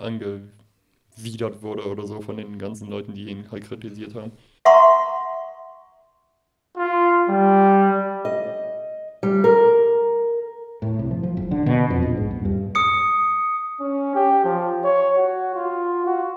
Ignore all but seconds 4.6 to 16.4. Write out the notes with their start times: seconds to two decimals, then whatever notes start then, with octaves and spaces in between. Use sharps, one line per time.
4.65 E5 F#5 A#5 C6 C#6 D#6
6.77 F4
7.28 G3
8.25 D#5
9.23 G3
9.44 A#4
10.82 A2
10.99 C2
11.11 F3
11.23 F3
11.37 F#1
11.51 D3
11.66 B2
11.90 F2
12.02 A#1
12.17 G#2
12.31 D#1
12.45 G2
12.75 D#6 C#7
13.81 C#4
14.15 G4
14.44 F3
14.84 C#5
15.17 F#4
15.55 F4
16.06 F#4